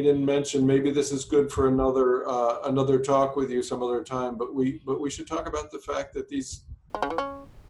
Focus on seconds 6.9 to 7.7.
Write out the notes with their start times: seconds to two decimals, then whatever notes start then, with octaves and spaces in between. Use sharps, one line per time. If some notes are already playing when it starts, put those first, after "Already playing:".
6.95 G#3
7.02 C#3
7.10 E3
7.18 C#4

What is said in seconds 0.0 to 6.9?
didn't mention. Maybe this is good for another uh, another talk with you some other time. But we but we should talk about the fact that these